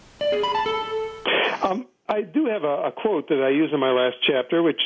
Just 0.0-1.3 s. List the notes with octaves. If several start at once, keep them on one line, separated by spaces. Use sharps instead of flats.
D5
G#4
B5
A5
A4